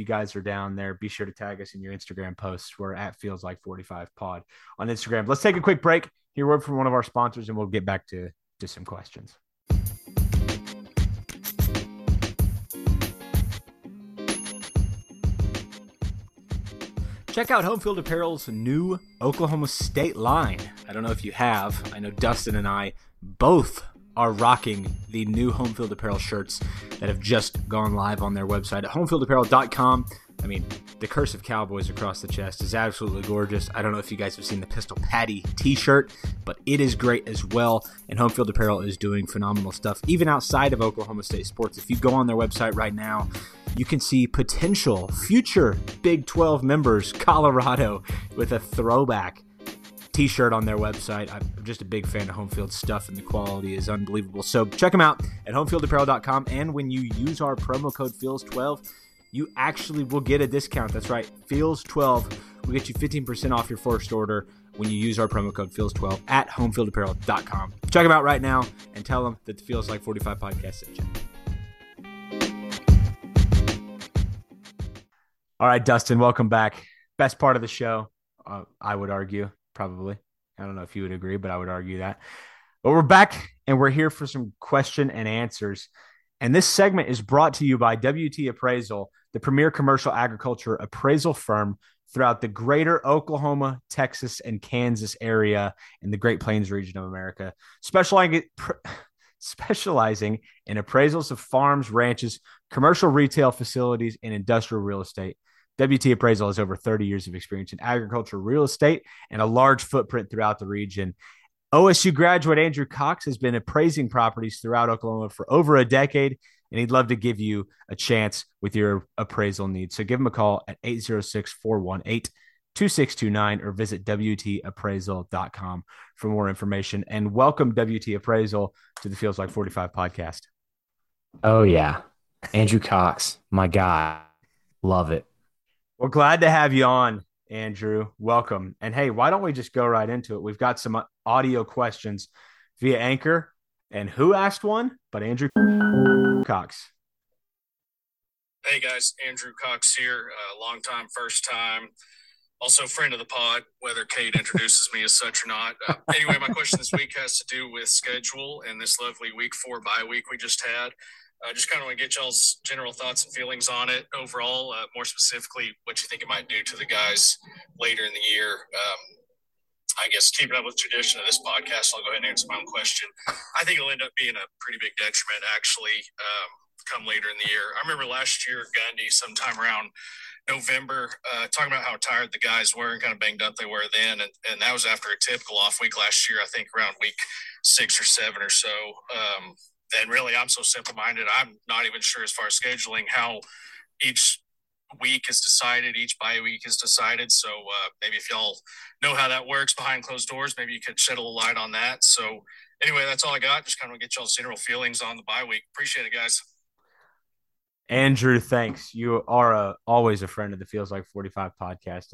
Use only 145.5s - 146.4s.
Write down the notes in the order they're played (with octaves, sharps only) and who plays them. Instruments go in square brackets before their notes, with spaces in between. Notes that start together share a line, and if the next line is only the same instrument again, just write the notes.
[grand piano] G#3 G6
F#6
C3
F#6
F#6